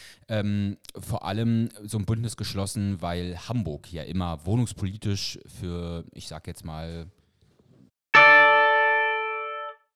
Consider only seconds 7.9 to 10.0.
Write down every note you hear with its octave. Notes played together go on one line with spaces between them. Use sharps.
A4 D5